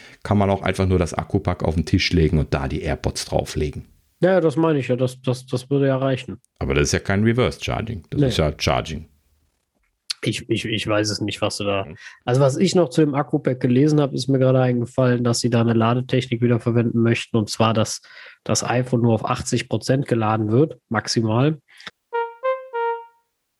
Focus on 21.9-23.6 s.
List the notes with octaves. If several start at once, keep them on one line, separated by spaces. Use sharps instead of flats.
A#4
C5
A#4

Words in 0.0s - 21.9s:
kann man auch einfach nur das Akkupack auf den Tisch legen und da die AirPods drauflegen? Ja, das meine ich ja, das, das, das würde ja reichen. Aber das ist ja kein Reverse Charging, das nee. ist ja Charging. Ich, ich, ich weiß es nicht, was du da. Also, was ich noch zu dem Akku-Pack gelesen habe, ist mir gerade eingefallen, dass sie da eine Ladetechnik wieder verwenden möchten. Und zwar, dass das iPhone nur auf 80 Prozent geladen wird, maximal.